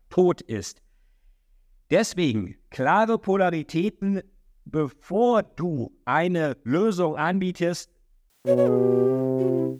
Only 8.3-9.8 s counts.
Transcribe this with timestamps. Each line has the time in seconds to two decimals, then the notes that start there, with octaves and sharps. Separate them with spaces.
8.46 B2 C#5
8.57 C#5
8.67 G#4
8.77 G4
9.07 C3
9.39 F#4
9.49 F4
9.59 E4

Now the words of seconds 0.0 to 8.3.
tot ist. Deswegen klare Polaritäten, bevor du eine Lösung anbietest,